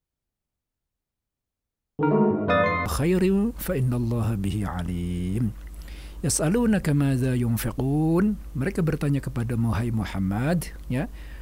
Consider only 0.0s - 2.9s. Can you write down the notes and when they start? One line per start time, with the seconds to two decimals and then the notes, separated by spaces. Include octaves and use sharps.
1.99 D3 D#3 A#4
2.11 G#3 A3 F#4
2.31 G#2
2.48 F2 B4 D5 F5 D#6 A6
2.64 C6 C7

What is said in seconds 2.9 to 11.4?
khairin fa innallaha bihi alim. Yas'alunaka madza yunfiqun. Mereka bertanya kepada Muhammad ya